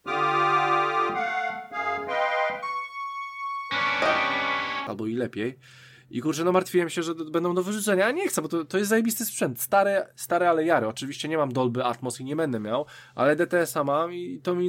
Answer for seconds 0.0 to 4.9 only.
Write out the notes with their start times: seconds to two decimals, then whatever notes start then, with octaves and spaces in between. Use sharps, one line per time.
0.07 D3 F4 G4 D6 D#6 F6
1.15 A3 F5 F#5
1.72 F#2 G#4 F5
2.08 B4 D#5 F5 G5 C6
2.62 C#6
3.72 C#4 D4 B4
4.02 G4 D#5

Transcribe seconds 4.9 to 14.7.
albo i lepiej. I kurczę, no martwiłem się, że będą do wyrzucenia, a nie chcę, bo to, to jest zajebisty sprzęt. Stare, stare, ale jary. Oczywiście nie mam Dolby Atmos i nie będę miał, ale DTS-a mam i to mi